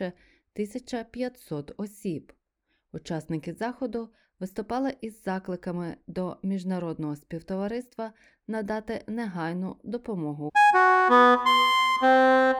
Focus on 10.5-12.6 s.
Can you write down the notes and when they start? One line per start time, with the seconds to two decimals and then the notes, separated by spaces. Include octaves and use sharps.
10.56 G#5
10.74 F#4
11.09 B3
11.46 C6
12.02 C4